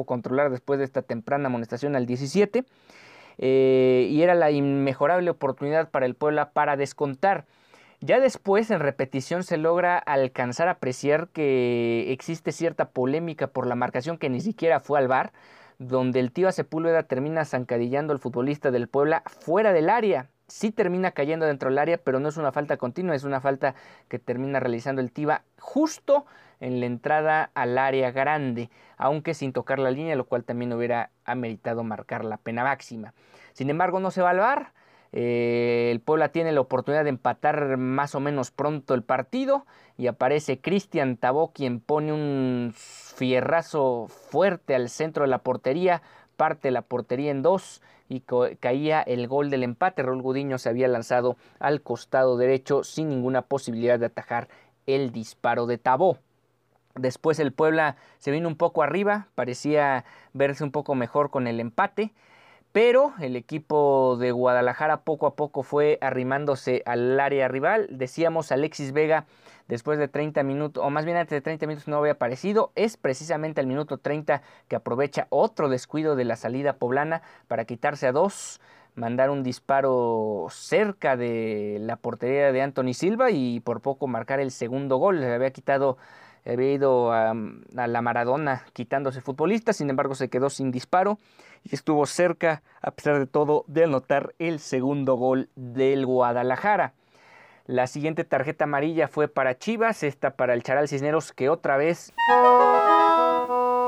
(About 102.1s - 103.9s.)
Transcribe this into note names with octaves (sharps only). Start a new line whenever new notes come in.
A#5
B3 G#5
D#5
G#4 C#5
E5
E4 D#5
E5
B3
B3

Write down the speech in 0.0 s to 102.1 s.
controlar después de esta temprana amonestación al 17 eh, y era la inmejorable oportunidad para el Puebla para descontar. Ya después en repetición se logra alcanzar a apreciar que existe cierta polémica por la marcación que ni siquiera fue al bar, donde el Tiva Sepúlveda termina zancadillando al futbolista del Puebla fuera del área sí termina cayendo dentro del área, pero no es una falta continua, es una falta que termina realizando el Tiva justo en la entrada al área grande, aunque sin tocar la línea, lo cual también hubiera ameritado marcar la pena máxima. Sin embargo, no se va al bar. Eh, el Puebla tiene la oportunidad de empatar más o menos pronto el partido y aparece Cristian Tabó quien pone un fierrazo fuerte al centro de la portería, parte la portería en dos y caía el gol del empate. Raúl Gudiño se había lanzado al costado derecho sin ninguna posibilidad de atajar el disparo de Tabó. Después el Puebla se vino un poco arriba, parecía verse un poco mejor con el empate, pero el equipo de Guadalajara poco a poco fue arrimándose al área rival. Decíamos Alexis Vega después de 30 minutos, o más bien antes de 30 minutos no había aparecido. Es precisamente el minuto 30 que aprovecha otro descuido de la salida poblana para quitarse a dos, mandar un disparo cerca de la portería de Anthony Silva y por poco marcar el segundo gol. Le había quitado había ido a, la Maradona quitándose futbolista, sin embargo se quedó sin disparo y estuvo cerca, a pesar de todo, de anotar el segundo gol del Guadalajara. La siguiente tarjeta amarilla fue para Chivas, esta para el Charal Cisneros que otra vez